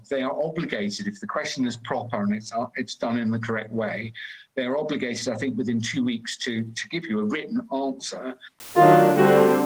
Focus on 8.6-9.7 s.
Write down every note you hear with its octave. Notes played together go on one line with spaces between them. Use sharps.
D#3 F#3 A3 D4 F4
D3 G3 C4 F#4